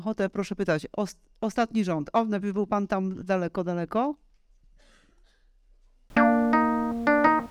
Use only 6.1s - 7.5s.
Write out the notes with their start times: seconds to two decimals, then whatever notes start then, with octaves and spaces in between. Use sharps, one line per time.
6.16 A#3 D4
6.53 D#4
7.07 D4
7.24 D#4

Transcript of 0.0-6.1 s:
ochotę, proszę pytać. ostatni rząd. O, najpierw był Pan tam daleko, daleko.